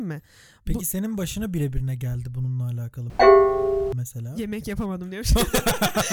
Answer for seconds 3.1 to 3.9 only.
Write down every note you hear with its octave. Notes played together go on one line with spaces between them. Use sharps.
G4 G#4 C5 E5 F5 G5